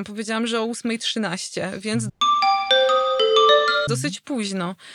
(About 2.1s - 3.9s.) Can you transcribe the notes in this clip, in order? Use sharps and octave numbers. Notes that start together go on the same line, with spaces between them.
D6
G5
C5
D#6
A4
D6
D5
F6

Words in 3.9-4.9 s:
dosyć późno.